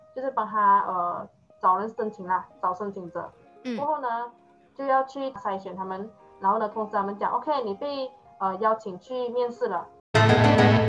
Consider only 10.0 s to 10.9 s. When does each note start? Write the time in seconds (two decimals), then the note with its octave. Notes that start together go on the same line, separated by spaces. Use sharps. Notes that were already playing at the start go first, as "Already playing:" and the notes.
10.14 A2 F3 A3
10.29 G#3 B3
10.37 A2
10.44 B3 D4
10.58 A2 G#3 B3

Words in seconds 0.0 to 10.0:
就是帮他呃找人申请啦，找申请者，嗯，过后呢就要去筛选他们，然后呢通知他们讲，OK 你被呃邀请去面试了。